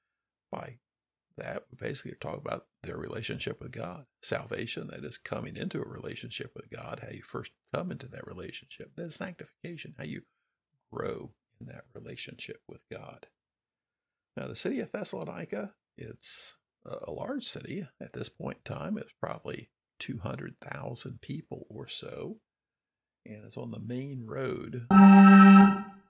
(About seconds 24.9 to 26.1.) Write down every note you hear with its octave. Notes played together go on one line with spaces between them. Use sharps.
G3 G5 A#5 E6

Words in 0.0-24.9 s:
By that, we basically talk about their relationship with God. Salvation, that is coming into a relationship with God, how you first come into that relationship. Then sanctification, how you grow in that relationship with God. Now, the city of Thessalonica, it's a large city at this point in time. It's probably 200,000 people or so. And it's on the main road